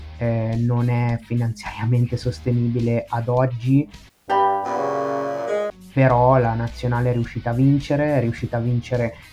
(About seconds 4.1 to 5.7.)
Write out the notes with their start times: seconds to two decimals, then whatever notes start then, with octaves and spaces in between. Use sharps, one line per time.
4.29 G2 G4 D5 B5
4.65 F#2 A#2 B3
4.78 C#3
5.47 G#3